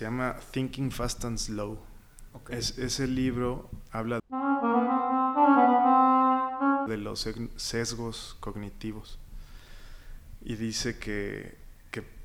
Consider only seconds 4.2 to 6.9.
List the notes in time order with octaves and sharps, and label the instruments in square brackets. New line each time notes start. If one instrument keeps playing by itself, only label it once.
[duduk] C4
C#4
A#3
B3
C4
C4
D4
C#4
B3
B3
C4
C#4